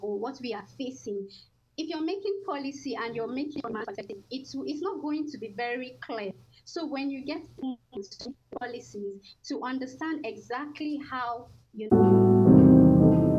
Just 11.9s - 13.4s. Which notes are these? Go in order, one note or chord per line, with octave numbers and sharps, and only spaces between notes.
A2 G3 B3 F#4 A4
E2 C3 D#3 G3 C4
E3 B3 D#4 A4